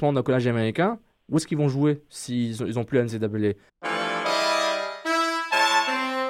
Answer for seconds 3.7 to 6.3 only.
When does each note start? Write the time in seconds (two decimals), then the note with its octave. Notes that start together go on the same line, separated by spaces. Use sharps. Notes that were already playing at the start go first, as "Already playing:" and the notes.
3.83 E3 F3 G3 A3 D4 B4
4.25 G3 E4 G#4 D5 D#5 F5
5.06 E4
5.52 G#3 E4 C#5 A5
5.88 C4